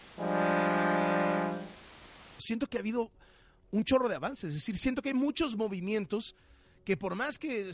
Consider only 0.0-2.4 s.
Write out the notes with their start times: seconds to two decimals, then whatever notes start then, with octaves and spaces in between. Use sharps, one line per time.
0.20 F3 G3 G#3 D4